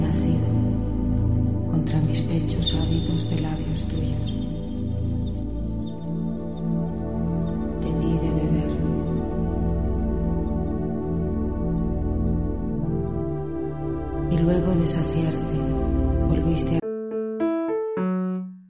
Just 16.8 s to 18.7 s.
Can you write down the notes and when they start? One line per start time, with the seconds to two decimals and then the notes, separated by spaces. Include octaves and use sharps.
16.82 A3
17.11 A3
17.40 E4
17.68 A4
17.97 F#3